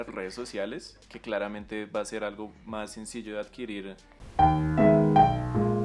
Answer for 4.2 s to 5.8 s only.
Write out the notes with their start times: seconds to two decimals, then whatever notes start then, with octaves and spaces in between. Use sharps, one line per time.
4.39 D#2 G5
4.77 D#3 G#3 B3 E5
5.16 B1 G5
5.54 A#2 G#3